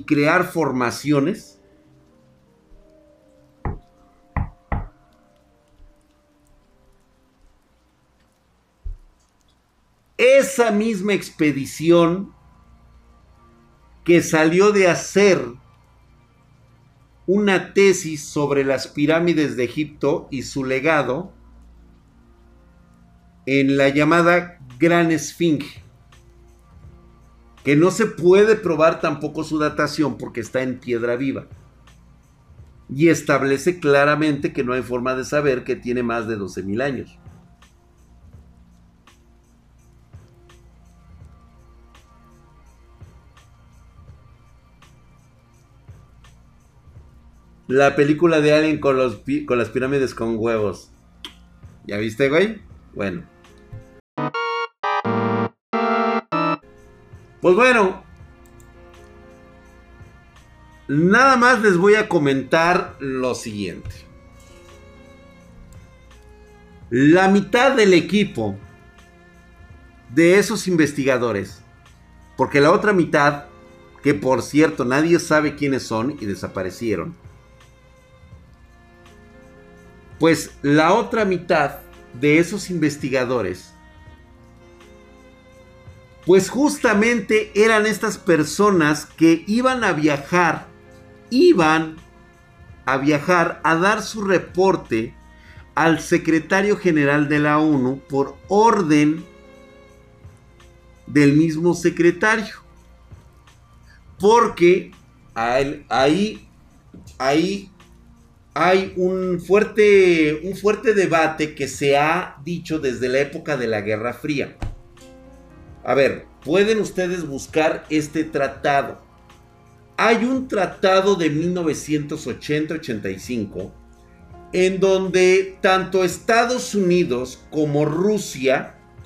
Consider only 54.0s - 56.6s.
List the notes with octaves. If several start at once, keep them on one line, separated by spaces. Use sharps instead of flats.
D3 B3 D#4
A#4 C#6 F6
G#4 D5 G5 A#5 B5
A2 G3 A#3
A3 A#3 G4 E5 F5
E3 D4 D#4 E6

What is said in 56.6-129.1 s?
Pues bueno. Nada más les voy a comentar lo siguiente. La mitad del equipo de esos investigadores, porque la otra mitad, que por cierto nadie sabe quiénes son y desaparecieron, pues la otra mitad de esos investigadores, pues justamente eran estas personas que iban a viajar, iban a viajar a dar su reporte al secretario general de la ONU por orden del mismo secretario. Porque ahí, ahí hay un fuerte, un fuerte debate que se ha dicho desde la época de la Guerra Fría. A ver, pueden ustedes buscar este tratado. Hay un tratado de 1980-85 en donde tanto Estados Unidos como Rusia